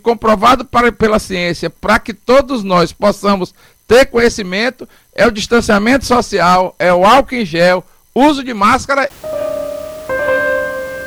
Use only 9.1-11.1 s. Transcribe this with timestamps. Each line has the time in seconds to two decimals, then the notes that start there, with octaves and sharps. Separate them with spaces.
9.24 D#5
9.33 D5
9.41 D#5
10.09 C5
10.19 D5
10.28 C5